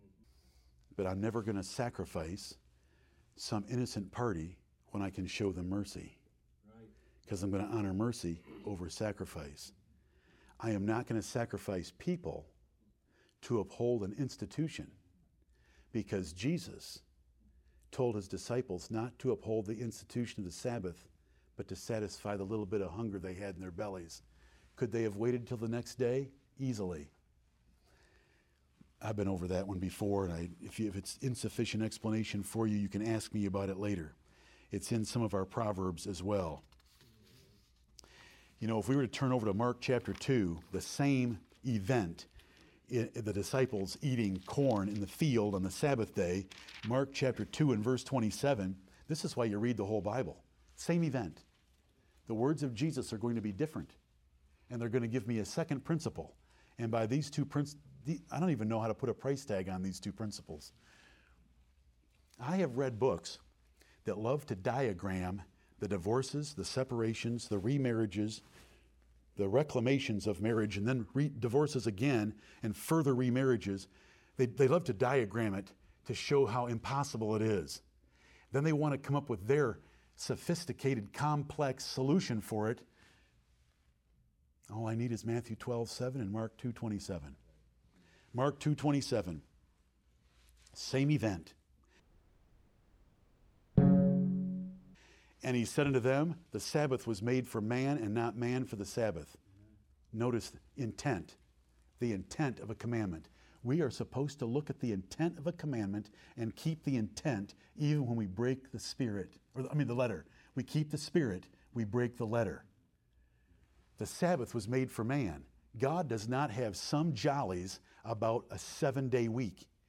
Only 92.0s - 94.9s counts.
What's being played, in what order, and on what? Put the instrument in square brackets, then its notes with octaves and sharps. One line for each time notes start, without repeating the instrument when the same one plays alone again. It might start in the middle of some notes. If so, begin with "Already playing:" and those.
[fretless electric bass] C#3 F#3